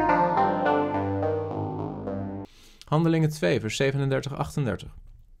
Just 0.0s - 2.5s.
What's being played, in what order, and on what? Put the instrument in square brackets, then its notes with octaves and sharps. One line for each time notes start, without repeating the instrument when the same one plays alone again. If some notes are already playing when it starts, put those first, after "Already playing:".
Already playing: [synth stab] G#1 D3 D#4 F4
F3 D4
G2 C4
D3 D4
G2
D#3
G#1
G#1
G2